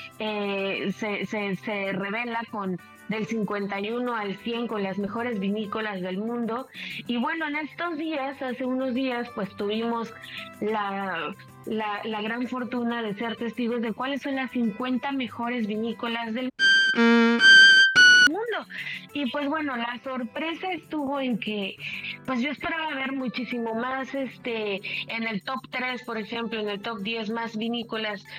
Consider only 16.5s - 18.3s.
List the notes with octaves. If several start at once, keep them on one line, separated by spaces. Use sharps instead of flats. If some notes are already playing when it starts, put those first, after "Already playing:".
G6
A#3
G6
F#6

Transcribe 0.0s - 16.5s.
eh, se, se, se revela con del 51 al 100 con las mejores vinícolas del mundo. Y bueno, en estos días, hace unos días, pues tuvimos la la, la, gran fortuna de ser testigos de cuáles son las 50 mejores vinícolas del